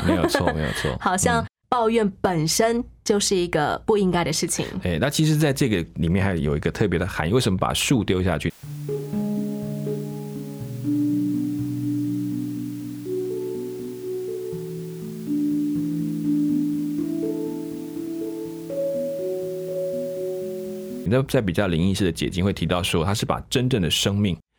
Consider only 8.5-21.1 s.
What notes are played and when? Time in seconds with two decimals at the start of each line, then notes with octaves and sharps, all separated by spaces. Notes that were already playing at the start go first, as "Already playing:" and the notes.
8.63 D3
8.89 G#4
9.13 G#3
9.37 C#4
9.62 D3
9.87 G#4
10.11 G#3
10.35 C#4
10.60 B2
10.84 D4
11.09 F#3
11.34 B3
11.58 B2
11.83 D4
12.07 F#3
12.32 B3
12.56 B3
12.81 B3
13.06 F#4
13.30 A4
13.55 B3
13.79 B3
14.03 F#4
14.28 A4
14.52 E3
14.78 E3
15.02 A3
15.27 D4
15.51 E3
15.76 E3
16.00 A3
16.25 D4
16.49 B3
16.73 B3
16.98 E4
17.23 A4
17.47 B3
17.72 B3
17.96 E4
18.21 A4
18.45 E3
18.70 C#5
18.95 B3
19.19 F#4
19.43 E3
19.68 C#5
19.93 B3
20.17 F#4
20.42 G#3
20.66 G#3
20.90 B3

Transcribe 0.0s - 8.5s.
嗯、没有错，没有错。好像抱怨本身就是一个不应该的事情。哎，那其实，在这个里面还有一个特别的含义。为什么把树丢下去？